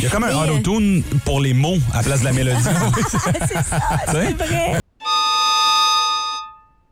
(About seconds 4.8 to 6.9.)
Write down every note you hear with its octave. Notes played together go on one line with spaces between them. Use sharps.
A5 D#6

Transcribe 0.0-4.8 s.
Il y a comme un euh, auto-tune pour les mots à la place de la mélodie. c'est ça, c'est vrai.